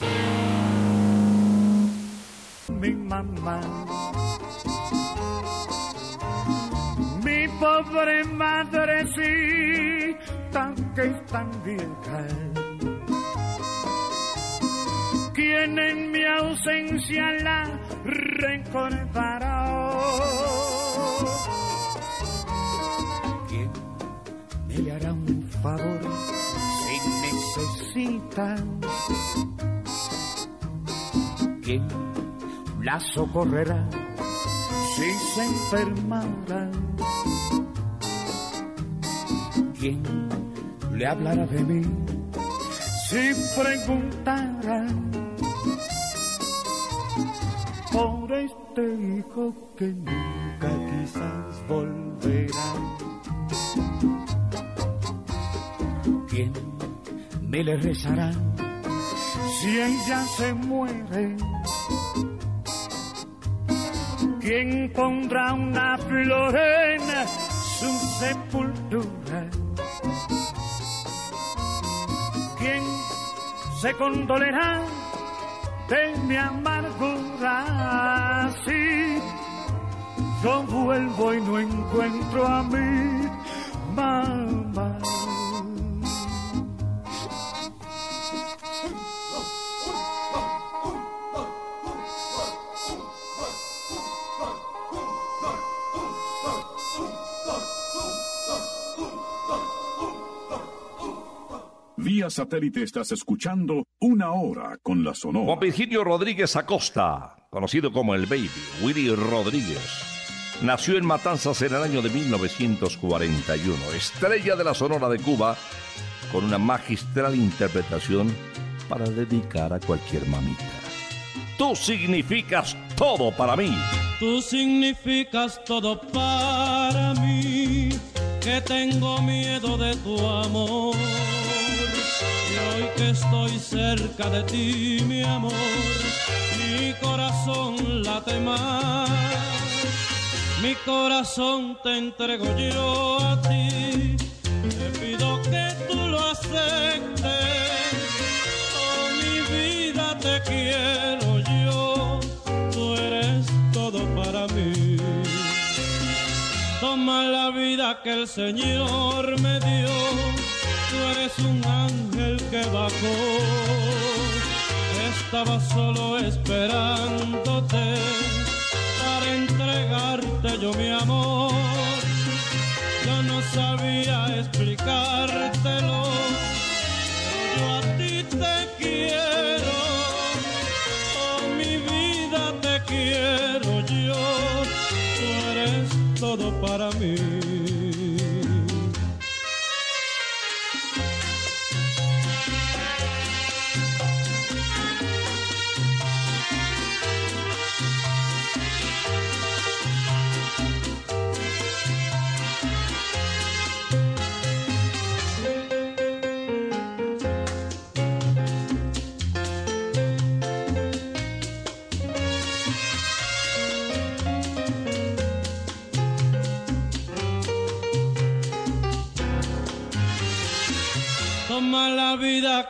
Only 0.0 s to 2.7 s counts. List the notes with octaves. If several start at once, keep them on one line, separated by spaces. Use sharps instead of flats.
G#2 A#3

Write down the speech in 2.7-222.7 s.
mi mamá. Mi pobre madrecita que es tan vieja. Quien en mi ausencia la recordará. Favor si necesita? ¿Quién la socorrerá si se enfermara? ¿Quién le hablará de mí si preguntara? por este hijo que nunca quizás volverá. ¿Quién me le rezará si ella se muere? ¿Quién pondrá una flor en su sepultura? ¿Quién se condolerá? de mi amargura. Si yo vuelvo y no encuentro a mi mamá. Vía satélite estás escuchando Una Hora con la Sonora. Juan Virgilio Rodríguez Acosta, conocido como el Baby, Willy Rodríguez. Nació en Matanzas en el año de 1941, estrella de la Sonora de Cuba, con una magistral interpretación para dedicar a cualquier mamita. Tú significas todo para mí. Tú significas todo para mí, que tengo miedo de tu amor. Y hoy que estoy cerca de ti, mi amor, mi corazón late más. Mi corazón te entrego yo a ti. Te pido que tú lo aceptes. Oh, mi vida te quiero yo. Tú eres todo para mí. Toma la vida que el Señor me dio. Tú eres un ángel que bajó. Estaba solo esperándote para entregarte yo mi amor. Yo no sabía explicártelo. Yo a ti te quiero. Oh, mi vida te quiero yo. Tú eres todo para mí. Vida